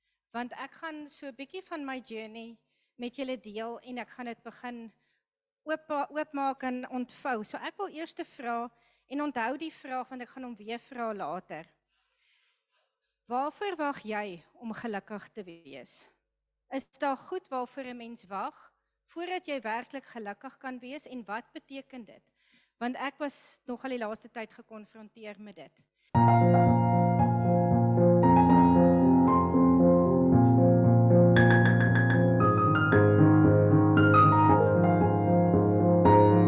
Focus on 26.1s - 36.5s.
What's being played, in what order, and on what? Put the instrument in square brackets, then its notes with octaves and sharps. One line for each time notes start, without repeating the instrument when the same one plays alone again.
[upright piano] A#2 A#5
F5
F3
F5
A#2
F3
A#2 G#5
F3
A#2
F3
F2 A#5
G#5
F2 A#5
F3
C3
F2 C6
F2
F3
C3
A#2
F3
A#2
F3
A#2 G#6
G#6
F3 G#6
G#6
A#2
G#6
F3 G#6
G#2 D#6
D#6
D#3
F6
G#2 G#6
D#3
G#2
D#3
G#2 F6
D#6
D#3
A#5
A#5
G#2 G#5
A#4
C5
F3
F5
G#2 G#5
F3
G#2
F3
G#2 A#5
F3